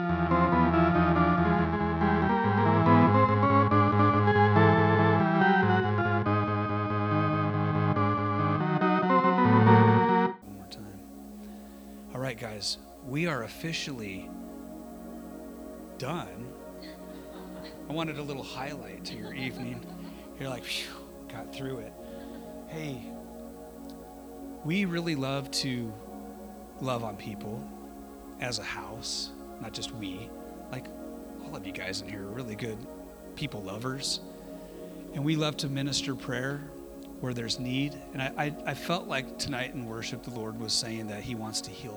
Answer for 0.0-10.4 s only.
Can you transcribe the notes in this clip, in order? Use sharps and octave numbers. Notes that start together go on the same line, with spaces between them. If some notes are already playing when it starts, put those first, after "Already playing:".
Already playing: F3
E2
F3 C4
E2 B3
F3 E4
E2 D#4
F3 D4
E2
G#3
E2
G#3
E2
G3 G#3
G3
A#3
G#2
A#3
E3
G#2 B3
G#2
C4
G#2
C#4
G#2
G#2 D4
G#2
D4
G#2
G#4
G#2
E3 A4
G#2
E3
G3
F#3 G4
G#2
F#4
G#2
F4
G#2
G#2 D#4
G#2
G#2
G#2
D#3
G#2
D#3
G#2
G#2 D4
G#2
D#3
F#3
F#3 D#4
F#3
C4
F#3
B3
A2
F#3 A#3
F#3
F#3